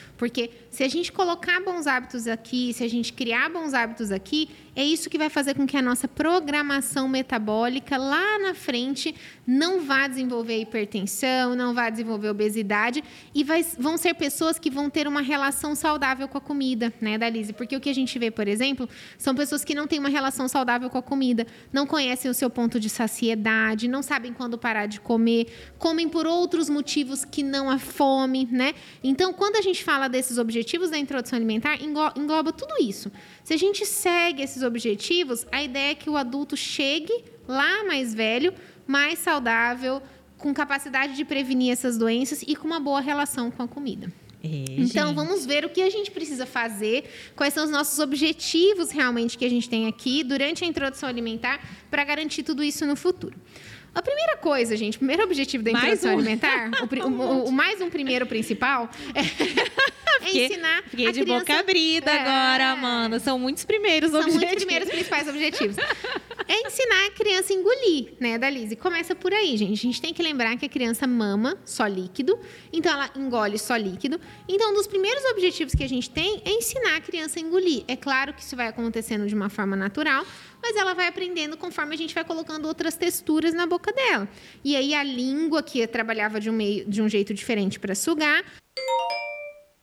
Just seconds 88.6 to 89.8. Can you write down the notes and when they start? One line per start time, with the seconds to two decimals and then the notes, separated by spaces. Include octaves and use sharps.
88.77 C5
88.88 A#5
88.99 F5
89.10 D5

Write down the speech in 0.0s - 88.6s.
Porque se a gente colocar bons hábitos aqui, se a gente criar bons hábitos aqui, é isso que vai fazer com que a nossa programação metabólica lá na frente não vá desenvolver hipertensão, não vá desenvolver obesidade e vai- vão ser pessoas que vão ter uma relação saudável com a comida, né, Dalise? Porque o que a gente vê, por exemplo, são pessoas que não têm uma relação saudável com a comida, não conhecem o seu ponto de saciedade, não sabem quando parar de comer, comem por outros motivos que não a fome, né? Então, quando a gente fala desses objetivos da introdução alimentar, englo- engloba tudo isso. Se a gente segue esses objetivos, a ideia é que o adulto chegue lá mais velho, mais saudável, com capacidade de prevenir essas doenças e com uma boa relação com a comida. É, Então, gente. vamos ver o que a gente precisa fazer, quais são os nossos objetivos realmente que a gente tem aqui durante a introdução alimentar para garantir tudo isso no futuro. A primeira coisa, gente, o primeiro objetivo da introdução um. alimentar, o, o- o- mais um primeiro principal, é, é Fiquei- ensinar Fiquei a de boca criança- abrida É. agora, Amanda. São muitos primeiros São objetivos. muitos primeiros principais objetivos. É ensinar a criança a engolir, né, Dalise? Começa por aí, gente. A gente tem que lembrar que a criança mama só líquido, então ela engole só líquido. Então, um dos primeiros objetivos que a gente tem é ensinar a criança a engolir. É claro que isso vai acontecendo de uma forma natural, mas ela vai aprendendo conforme a gente vai colocando outras texturas na boca dela. E aí a língua, que trabalhava de um, meio, de um jeito diferente para sugar,